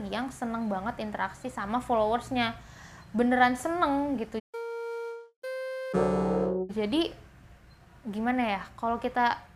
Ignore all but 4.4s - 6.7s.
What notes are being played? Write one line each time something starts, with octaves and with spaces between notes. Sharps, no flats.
A#4
C5
C2 D3 F#3